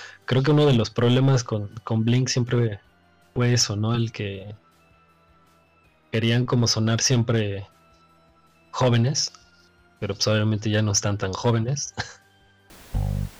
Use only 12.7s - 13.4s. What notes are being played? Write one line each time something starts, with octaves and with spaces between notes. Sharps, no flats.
G1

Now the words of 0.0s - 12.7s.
Creo que uno de los problemas con, con Blink siempre fue eso, ¿no? El que querían como sonar siempre jóvenes pero pues obviamente ya no están tan jóvenes.